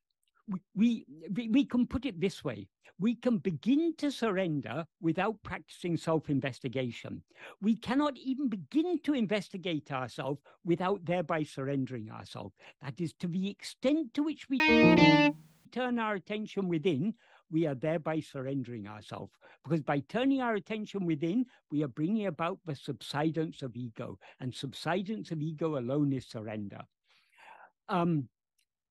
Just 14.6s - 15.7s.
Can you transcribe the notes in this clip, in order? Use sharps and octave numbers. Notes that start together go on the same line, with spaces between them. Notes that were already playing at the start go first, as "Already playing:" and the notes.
Already playing: D#4
A#3
F3
D#3 D4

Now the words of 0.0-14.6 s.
we, we, we can put it this way we can begin to surrender without practicing self investigation. We cannot even begin to investigate ourselves without thereby surrendering ourselves. That is, to the extent to which we